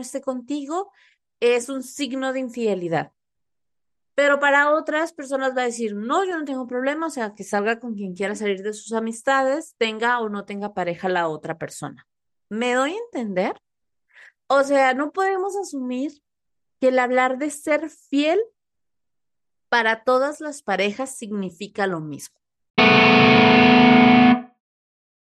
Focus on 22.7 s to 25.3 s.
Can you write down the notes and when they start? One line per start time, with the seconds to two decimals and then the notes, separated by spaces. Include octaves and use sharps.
22.78 A3 B3